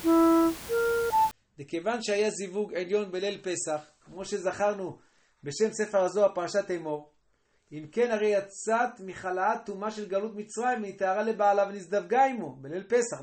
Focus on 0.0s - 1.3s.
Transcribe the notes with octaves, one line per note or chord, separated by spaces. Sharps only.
E4
A#4
A5